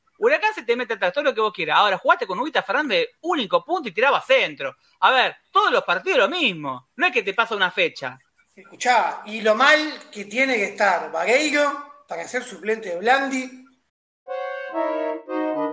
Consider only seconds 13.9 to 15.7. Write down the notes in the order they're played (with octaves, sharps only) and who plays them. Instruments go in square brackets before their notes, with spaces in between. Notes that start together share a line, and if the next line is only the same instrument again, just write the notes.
[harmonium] C5 C#5 F#5
D#4 E4 A#4 C#5 E5
D#4 F#4 C5 D#5
D#3 D4 B4 D#5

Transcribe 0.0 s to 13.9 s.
Huracán se te mete atrás, todo lo que vos quieras. Ahora, jugaste con Ubita Fernández, único punto y tiraba centro. A ver, todos los partidos lo mismo. No es que te pasa una fecha. Escuchá, y lo mal que tiene que estar Vagueiro para ser suplente de Blandi,